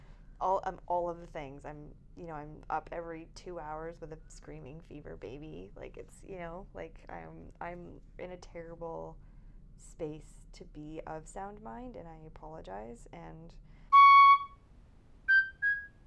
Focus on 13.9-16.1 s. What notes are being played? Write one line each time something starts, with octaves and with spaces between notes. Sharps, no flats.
C#6
G6
G#6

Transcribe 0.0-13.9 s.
all um, all of the things. I'm you know I'm up every two hours with a screaming fever baby. Like it's you know like I'm I'm in a terrible space to be of sound mind, and I apologize. And